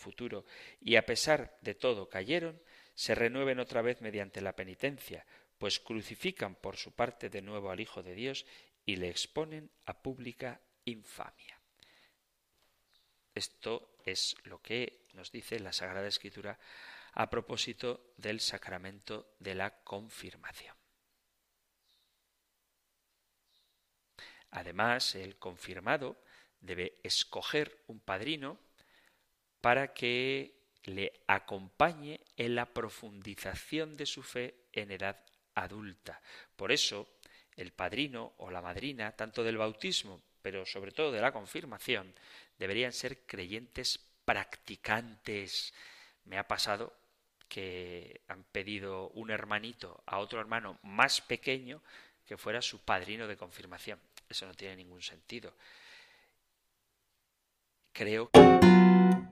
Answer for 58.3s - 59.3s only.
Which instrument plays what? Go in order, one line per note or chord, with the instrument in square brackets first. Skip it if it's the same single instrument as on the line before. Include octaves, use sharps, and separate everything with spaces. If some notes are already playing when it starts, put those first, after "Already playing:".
[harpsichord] F2 D3 G#4 [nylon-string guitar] C4 F#4
[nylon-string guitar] F#3 B3 F4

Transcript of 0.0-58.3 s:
futuro, y a pesar de todo cayeron, se renueven otra vez mediante la penitencia, pues crucifican por su parte de nuevo al Hijo de Dios y le exponen a pública infamia. Esto es lo que nos dice la Sagrada Escritura a propósito del sacramento de la confirmación. Además, el confirmado debe escoger un padrino para que le acompañe en la profundización de su fe en edad adulta. Por eso, el padrino o la madrina, tanto del bautismo pero sobre todo de la confirmación, deberían ser creyentes practicantes. Me ha pasado que han pedido un hermanito a otro hermano más pequeño que fuera su padrino de confirmación. Eso no tiene ningún sentido. Creo